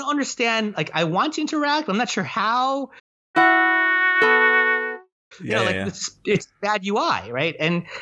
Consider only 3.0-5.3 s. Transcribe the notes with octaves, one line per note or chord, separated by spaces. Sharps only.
E4 F#4 F#5
B3 A4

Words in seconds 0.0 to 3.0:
don't understand. Like, I want to interact. I'm not sure how.